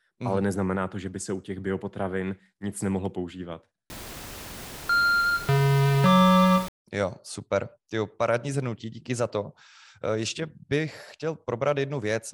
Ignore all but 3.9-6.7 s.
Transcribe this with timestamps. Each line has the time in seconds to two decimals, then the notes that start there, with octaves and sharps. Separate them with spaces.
4.89 F6
5.49 C#3
6.04 F#3 D6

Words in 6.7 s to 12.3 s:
Jo, super. Jo, parádní zhrnutí, díky za to. Eh, ještě bych chtěl probrat jednu věc.